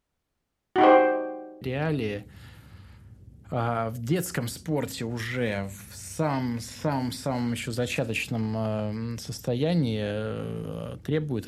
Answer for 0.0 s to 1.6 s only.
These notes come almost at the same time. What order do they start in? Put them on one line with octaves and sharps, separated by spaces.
F#4 D#4 G4 C5